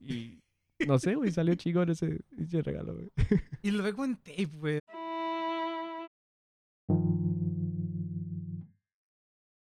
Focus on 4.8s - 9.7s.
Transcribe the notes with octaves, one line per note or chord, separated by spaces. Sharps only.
E4
G2 D#3 F3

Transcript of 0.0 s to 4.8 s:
Y no sé, güey, salió chingón ese, ese regalo, güey. Y luego en tape, güey.